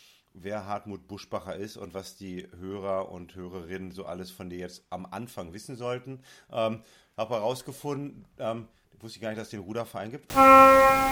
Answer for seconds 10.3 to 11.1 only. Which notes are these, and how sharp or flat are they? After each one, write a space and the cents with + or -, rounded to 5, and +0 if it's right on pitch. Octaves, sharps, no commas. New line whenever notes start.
C4 +40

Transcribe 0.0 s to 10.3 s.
wer Hartmut Buschbacher ist und was die Hörer und Hörerinnen so alles von dir jetzt am Anfang wissen sollten. Ähm, habe herausgefunden, ähm, wusste ich gar nicht, dass es den Ruderverein gibt.